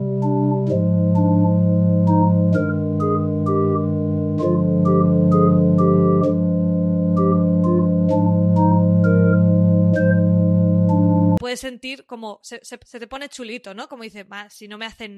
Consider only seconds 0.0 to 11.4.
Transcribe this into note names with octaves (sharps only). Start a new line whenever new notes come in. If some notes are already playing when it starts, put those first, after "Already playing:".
Already playing: C3 G3
D4
G#2 F3 G#3
D4
D#4
G2 D#3 G#3 A#4
G#4
G4
G2 D3 F3 G#3 F4
G4
G#4
G4
G2 F3 G#3
G4
F4
G#2 F3 G#3 D4
D#4
A#4
G#2 F3 G#3 C5
D4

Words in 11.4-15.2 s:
puede sentir como, se, se- te pone chulito, ¿no? Como dice, "Va, si no me hacen